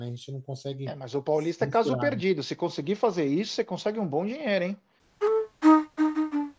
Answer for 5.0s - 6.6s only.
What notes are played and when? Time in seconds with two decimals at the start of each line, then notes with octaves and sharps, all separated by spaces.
5.21 G#4
5.27 A4
5.63 D#4
5.98 D#4
6.15 D#4
6.32 D4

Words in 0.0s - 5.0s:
A gente não consegue. É, mas o Paulista é caso perdido. Se conseguir fazer isso, você consegue um bom dinheiro, hein?